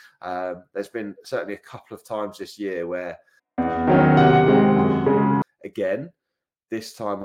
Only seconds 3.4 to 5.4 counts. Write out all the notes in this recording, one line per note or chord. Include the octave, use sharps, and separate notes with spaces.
E2
D#3 F#3 C#4
C3 F#5
D#3 G#3 C4
F#2
C#3 G#3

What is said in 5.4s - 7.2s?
again, this time